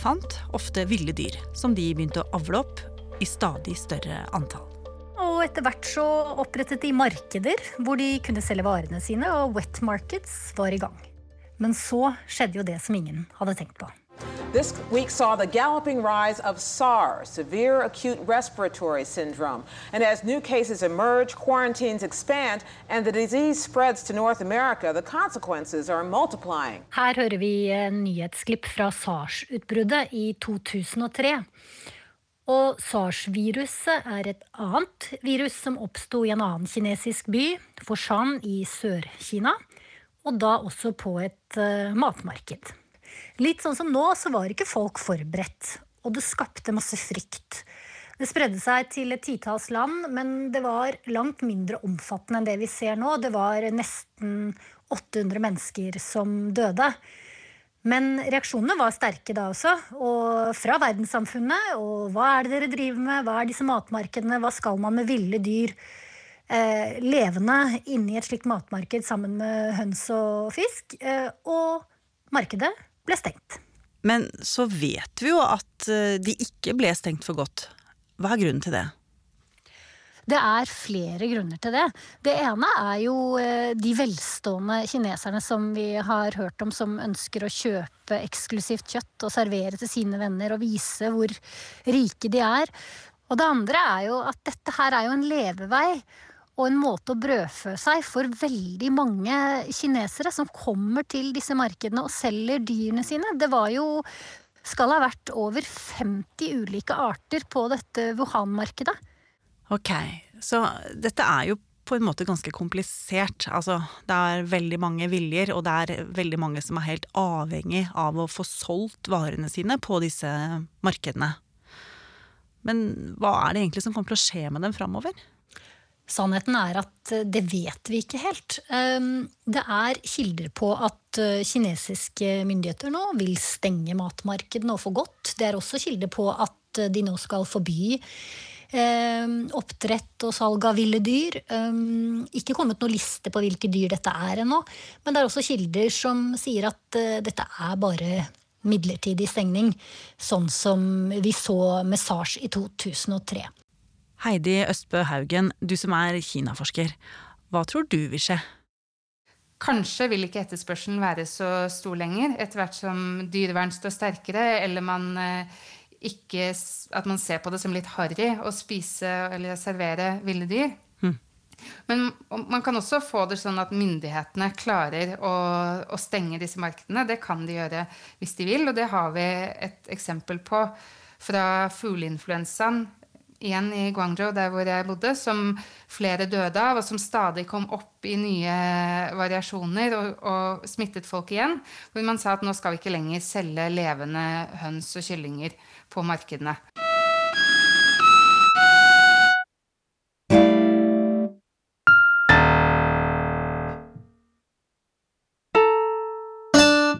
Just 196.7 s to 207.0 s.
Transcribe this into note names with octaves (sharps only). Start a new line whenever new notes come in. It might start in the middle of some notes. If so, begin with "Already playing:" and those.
E5
G#6
E6
F#5
G3 A3 E4 D5 F5
F6
D#1 A6
A4 A#5
D4 A5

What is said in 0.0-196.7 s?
fant, ofte ville dyr, som de begynte å avle opp i stadig større antall. Og etter hvert så opprettet de markeder hvor de kunne selge varene sine, og wet markets var i gang. Men så skjedde jo det som ingen hadde tenkt på. This week saw the galloping rise of SARS, severe acute respiratory syndrome. And as new cases emerge, quarantines expand, and the disease spreads to North America, the consequences are multiplying. Her hører vi en nyhetsklipp fra SARS-utbruddet i 2003. Og SARS-viruset er et annet virus som oppsto i en annen kinesisk by, Foshan i Sør-Kina, og da også på et uh, matmarked. Litt sånn som nå, så var ikke folk forberedt. Og det skapte masse frykt. Det spredde seg til et titalls land, men det var langt mindre omfattende enn det vi ser nå. Det var nesten 800 mennesker som døde. Men reaksjonene var sterke da også, og fra verdenssamfunnet. Og hva er det dere driver med, hva er disse matmarkedene, hva skal man med ville dyr? Eh, levende inni et slikt matmarked sammen med høns og fisk. Eh, og markedet ble stengt. Men så vet vi jo at eh, de ikke ble stengt for godt. Hva er grunnen til det? Det er flere grunner til det. Det ene er jo eh, de velstående kineserne som vi har hørt om, som ønsker å kjøpe eksklusivt kjøtt og servere til sine venner og vise hvor rike de er. Og det andre er jo at dette her er jo en levevei og en måte å brødfø seg for veldig mange kinesere som kommer til disse markedene og selger dyrene sine. Det var jo skal ha vært over 50 ulike arter på dette Wuhan-markedet. Ok, så dette er jo på en måte ganske komplisert. Altså, det er veldig mange viljer, og det er veldig mange som er helt avhengig av å få solgt varene sine på disse markedene. Men hva er det egentlig som kommer til å skje med dem framover? Sannheten er at eh, det vet vi ikke helt. Ehm, det er kilder på at eh, kinesiske myndigheter nå vil stenge matmarkedene og for godt. Det er også kilder på at eh, de nå skal forby Eh, oppdrett og salg av ville dyr. Eh, ikke kommet noen liste på hvilke dyr dette er ennå, men det er også kilder som sier at dette er bare midlertidig stengning, sånn som vi så med SARS i 2003. Heidi Østbø Haugen, du som er Kina-forsker. Hva tror du vil skje? Kanskje vil ikke etterspørselen være så stor lenger, etter hvert som dyrevern står sterkere, eller man eh, ikke At man ser på det som litt harry å spise eller servere ville dyr. Mm. Men man kan også få det sånn at myndighetene klarer å, å, stenge disse markedene. Det kan de gjøre hvis de vil, og det har vi et eksempel på fra fugleinfluensaen igjen i Guangzhou, der hvor jeg bodde, som flere døde av, og som stadig kom opp i nye variasjoner og, og, smittet folk igjen. Hvor man sa at nå skal vi ikke lenger selge levende høns og kyllinger på markedene.